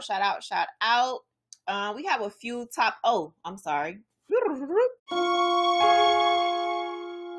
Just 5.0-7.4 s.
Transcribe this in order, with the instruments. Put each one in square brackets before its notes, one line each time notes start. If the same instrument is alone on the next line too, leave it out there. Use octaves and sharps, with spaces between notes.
[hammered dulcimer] F4 [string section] C#6
[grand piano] G#4 F5 G#5